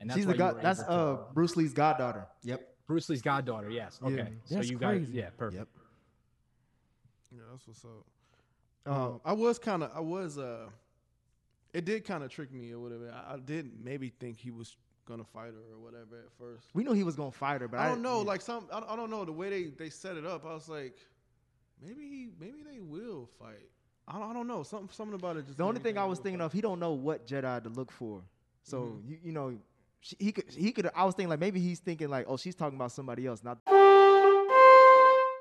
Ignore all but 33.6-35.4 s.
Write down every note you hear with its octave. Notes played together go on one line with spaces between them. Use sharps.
G4
C5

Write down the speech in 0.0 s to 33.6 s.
And that's She's the god, that's able to- uh Bruce Lee's goddaughter. Yep. Bruce Lee's goddaughter. Yes. Okay. Yeah. So That's you guys, yeah, perfect. Yep. Yeah, that's what's up. Um, Um, I was kind of, I was, uh, it did kind of trick me or whatever. I, I did maybe think he was gonna fight her or whatever at first. we knew he was gonna fight her, but I, I don't know, yeah. like some, I, I don't know the way they they set it up. I was like, maybe he, maybe they will fight. I don't, I don't know. Something, something about it. Just the only thing I was thinking fight. of, he don't know what Jedi to look for. So Mm-hmm. you you know, she, he could he could. I was thinking like maybe he's thinking like, oh, she's talking about somebody else, not